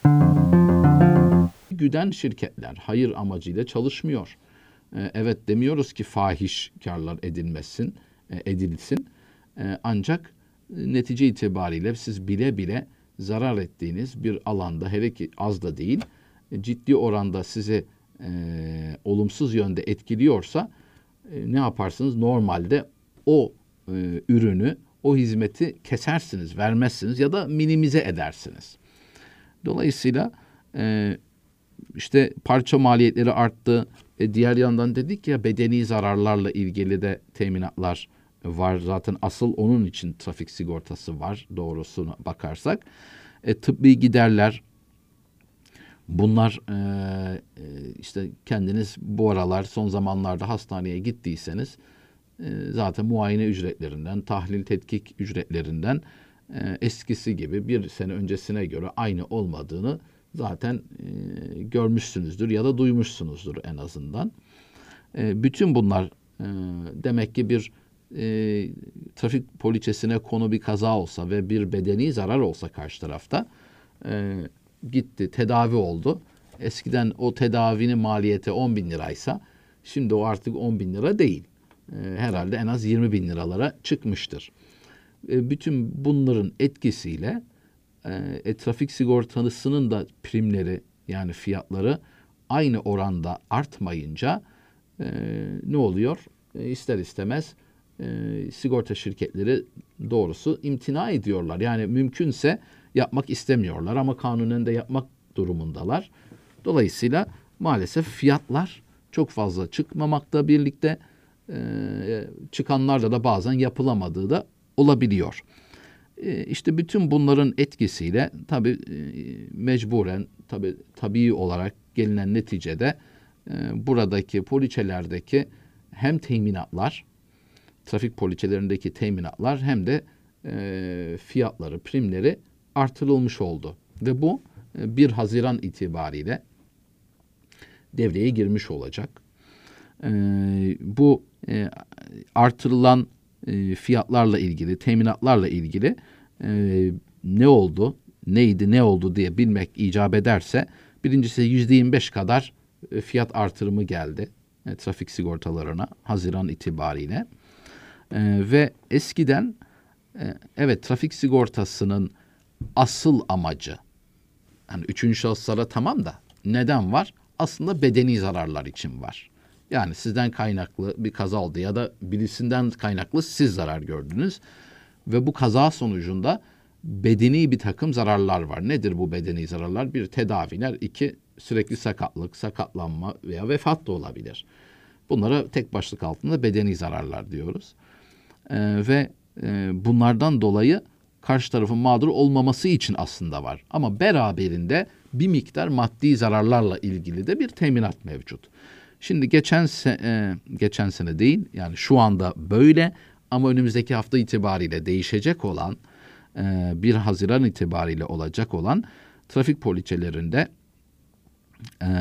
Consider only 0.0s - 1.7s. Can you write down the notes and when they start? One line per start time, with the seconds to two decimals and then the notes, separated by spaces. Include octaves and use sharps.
0.05 D3
0.21 F2
0.36 F2
0.53 F3
0.69 F2
0.84 D3
1.01 F3
1.15 F2
1.32 F2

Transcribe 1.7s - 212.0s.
güden şirketler. Hayır amacıyla çalışmıyor. E, evet demiyoruz ki fahiş karlar edilmesin, e, edilsin. E, ancak netice itibariyle siz bile bile zarar ettiğiniz bir alanda hele ki az da değil ciddi oranda sizi e, olumsuz yönde etkiliyorsa e, ne yaparsınız? Normalde o e, ürünü, o hizmeti kesersiniz, vermezsiniz ya da minimize edersiniz. Dolayısıyla e, işte parça maliyetleri arttı. E, diğer yandan dedik ya bedeni zararlarla ilgili de teminatlar var. Zaten asıl onun için trafik sigortası var doğrusuna bakarsak. E, tıbbi giderler bunlar e, e, işte kendiniz bu aralar son zamanlarda hastaneye gittiyseniz e, zaten muayene ücretlerinden, tahlil tetkik ücretlerinden e, eskisi gibi bir sene öncesine göre aynı olmadığını zaten e, görmüşsünüzdür ya da duymuşsunuzdur en azından. E, bütün bunlar e, demek ki bir e, trafik poliçesine konu bir kaza olsa ve bir bedeni zarar olsa karşı tarafta e, gitti tedavi oldu. Eskiden o tedavinin maliyeti 10 bin liraysa şimdi o artık 10 bin lira değil. E, herhalde en az 20 bin liralara çıkmıştır. E, bütün bunların etkisiyle e, e, trafik sigortasının da primleri yani fiyatları aynı oranda artmayınca e, ne oluyor? E, ister istemez e, sigorta şirketleri doğrusu imtina ediyorlar. Yani mümkünse yapmak istemiyorlar ama kanunen de yapmak durumundalar. Dolayısıyla maalesef fiyatlar çok fazla çıkmamakla birlikte e, çıkanlarda da bazen yapılamadığı da olabiliyor. E, işte bütün bunların etkisiyle tabi e, mecburen tabi tabii olarak gelinen neticede e, buradaki poliçelerdeki hem teminatlar trafik poliçelerindeki teminatlar hem de e, fiyatları, primleri artırılmış oldu. Ve bu e, 1 Haziran itibariyle devreye girmiş olacak. E, bu e, artırılan e, fiyatlarla ilgili, teminatlarla ilgili e, ne oldu, neydi, ne oldu diye bilmek icap ederse birincisi yüzde 25 kadar e, fiyat artırımı geldi e, trafik sigortalarına Haziran itibariyle. E, ve eskiden e, evet trafik sigortasının asıl amacı yani üçüncü şahıslara tamam da neden var? Aslında bedeni zararlar için var. Yani sizden kaynaklı bir kaza oldu ya da birisinden kaynaklı siz zarar gördünüz. Ve bu kaza sonucunda bedeni bir takım zararlar var. Nedir bu bedeni zararlar? Bir tedaviler, iki sürekli sakatlık, sakatlanma veya vefat da olabilir. Bunlara tek başlık altında bedeni zararlar diyoruz. Ee, ve e, bunlardan dolayı karşı tarafın mağdur olmaması için aslında var. Ama beraberinde bir miktar maddi zararlarla ilgili de bir teminat mevcut. Şimdi geçen se e, geçen sene değil yani şu anda böyle ama önümüzdeki hafta itibariyle değişecek olan e, 1 Haziran itibariyle olacak olan trafik poliçelerinde e,